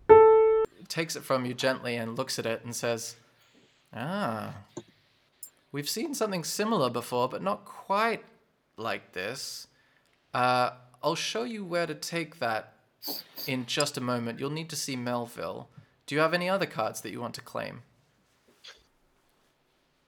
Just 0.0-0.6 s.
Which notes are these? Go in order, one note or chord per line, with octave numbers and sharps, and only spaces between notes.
A4